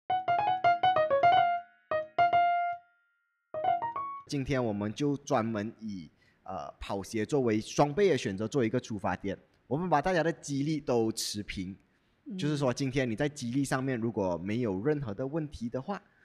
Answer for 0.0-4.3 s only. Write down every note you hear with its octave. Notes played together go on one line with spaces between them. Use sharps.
F#5
F5
G#5
F#5
F5
F#5
D#5
C#5
F5
F#5
F5
D#5
F5
F5
D#5
F#5
F5
A#5
C#6